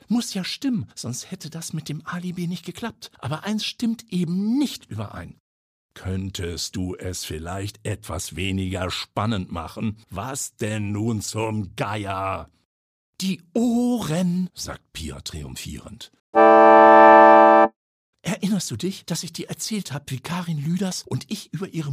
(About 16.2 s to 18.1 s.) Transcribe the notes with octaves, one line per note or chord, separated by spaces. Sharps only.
A3 E4 A4 D5 G5 A5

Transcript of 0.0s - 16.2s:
Muss ja stimmen, sonst hätte das mit dem Alibi nicht geklappt. Aber eins stimmt eben nicht überein. Könntest du es vielleicht etwas weniger spannend machen? Was denn nun zum Geier? Die Ohren, sagt Pia triumphierend.